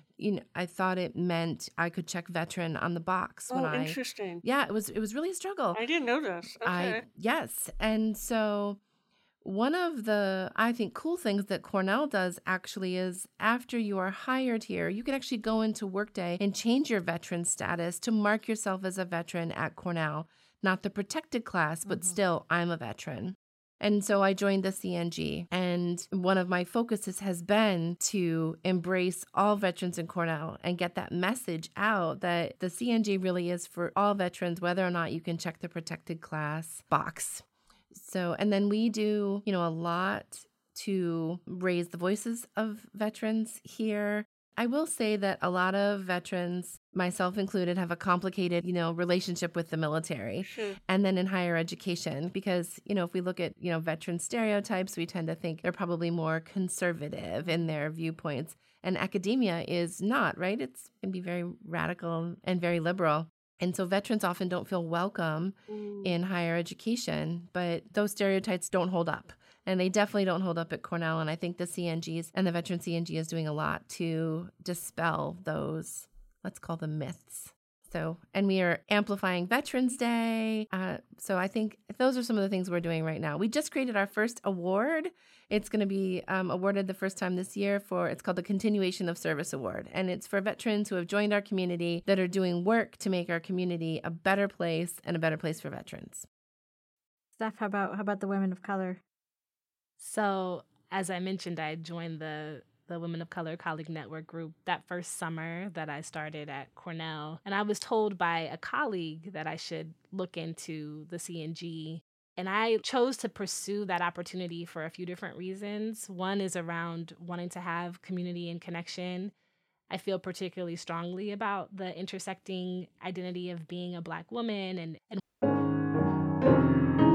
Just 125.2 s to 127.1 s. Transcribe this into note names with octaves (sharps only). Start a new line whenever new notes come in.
G#2 D#3 C#4
F#2 D#3
C4
F2 C3 D#3 C#4
C#3 E3 D#4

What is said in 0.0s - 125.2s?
You know, I thought it meant I could check veteran on the box when oh, I. interesting. Yeah, it was. It was really a struggle. I didn't know this. Okay. I yes, and so one of the, I think, cool things that Cornell does actually is after you are hired here, you can actually go into Workday and change your veteran status to mark yourself as a veteran at Cornell. Not the protected class, but mm-hmm. still, I'm a veteran. And so I joined the CNG. And one of my focuses has been to embrace all veterans in Cornell and get that message out that the CNG really is for all veterans, whether or not you can check the protected class box. So, and then we do, you know, a lot to raise the voices of veterans here. I will say that a lot of veterans, myself included, have a complicated, you know, relationship with the military sure. and then in higher education because, you know, if we look at, you know, veteran stereotypes, we tend to think they're probably more conservative in their viewpoints and academia is not, right? It's can be very radical and very liberal. And so veterans often don't feel welcome mm. in higher education, but those stereotypes don't hold up. And they definitely don't hold up at Cornell. And I think the CNGs and the veteran CNG is doing a lot to dispel those, let's call them myths. So, and we are amplifying Veterans Day. Uh, so, I think those are some of the things we're doing right now. We just created our first award. It's going to be um, awarded the first time this year for, it's called the Continuation of Service Award. And it's for veterans who have joined our community that are doing work to make our community a better place and a better place for veterans. Steph, how about how about the women of color? So, as I mentioned, I joined the the Women of Color Colleague Network group that first summer that I started at Cornell. And I was told by a colleague that I should look into the CNG. And I chose to pursue that opportunity for a few different reasons. One is around wanting to have community and connection I feel particularly strongly about the intersecting identity of being a Black woman and, and